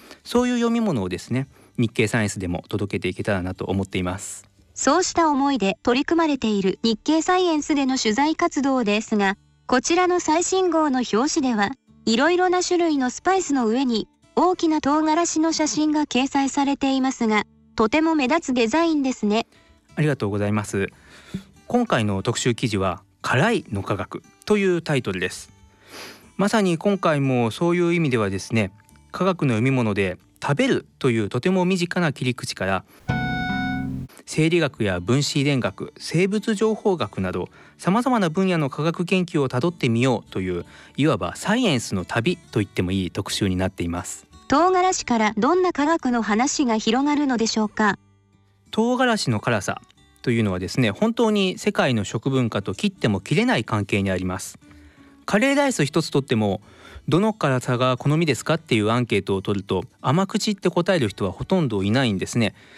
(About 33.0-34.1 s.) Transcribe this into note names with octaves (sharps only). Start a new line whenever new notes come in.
F1 C2 C3 E3 A3 A#3 F#5
G3 C4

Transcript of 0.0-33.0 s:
そういう読み物をですね日経サイエンスでも届けていけたらなと思っていますそうした思いで取り組まれている日経サイエンスでの取材活動ですが、こちらの最新号の表紙では、いろいろな種類のスパイスの上に大きな唐辛子の写真が掲載されていますが、とても目立つデザインですね。ありがとうございます。今回の特集記事は辛いの科学というタイトルです。まさに今回もそういう意味ではですね、科学の読み物で食べるというとても身近な切り口から